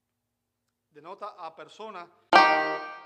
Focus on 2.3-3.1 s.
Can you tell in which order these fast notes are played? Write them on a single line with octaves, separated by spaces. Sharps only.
F3 G4 D#3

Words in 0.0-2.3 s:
Denota a personas